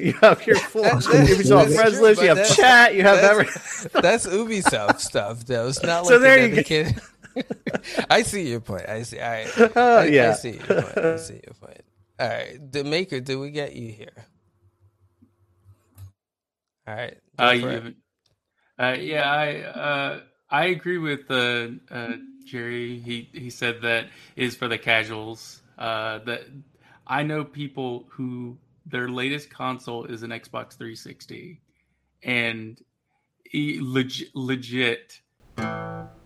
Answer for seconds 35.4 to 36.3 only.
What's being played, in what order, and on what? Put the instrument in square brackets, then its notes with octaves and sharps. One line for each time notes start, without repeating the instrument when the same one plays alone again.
[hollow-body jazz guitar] A2 E3